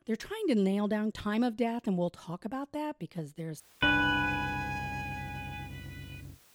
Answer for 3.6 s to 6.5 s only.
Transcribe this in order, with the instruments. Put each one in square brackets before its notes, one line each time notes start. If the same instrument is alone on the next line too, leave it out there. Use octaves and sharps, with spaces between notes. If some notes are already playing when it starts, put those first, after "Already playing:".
[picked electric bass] F#1 C2 [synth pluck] D4 F#6 [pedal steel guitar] B4 [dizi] G#5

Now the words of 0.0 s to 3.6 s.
They're trying to nail down time of death, and we'll talk about that because there's